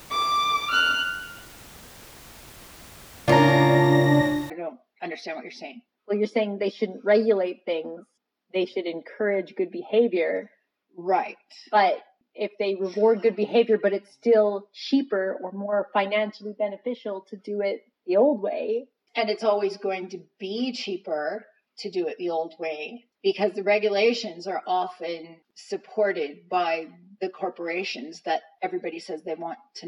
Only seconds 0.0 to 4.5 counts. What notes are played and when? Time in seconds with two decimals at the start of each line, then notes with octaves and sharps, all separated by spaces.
0.11 D6
0.71 F6 F#6
3.28 A2 C#3 C#4 D4 F4 A#4 A#5 A#6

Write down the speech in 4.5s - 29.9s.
don't understand what you're saying. Well, you're saying they shouldn't regulate things. They should encourage good behavior. Right. But if they reward good behavior, but it's still cheaper or more financially beneficial to do it the old way. And it's always going to be cheaper to do it the old way because the regulations are often supported by the corporations that everybody says they want to